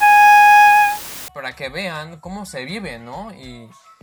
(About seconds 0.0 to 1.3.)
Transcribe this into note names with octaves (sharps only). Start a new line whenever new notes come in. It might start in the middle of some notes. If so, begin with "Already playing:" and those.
G#5